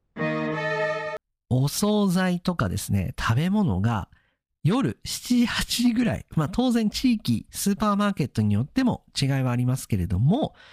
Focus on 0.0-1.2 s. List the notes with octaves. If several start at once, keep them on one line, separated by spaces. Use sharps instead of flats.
D#3 A#3 D#5
A4 D#5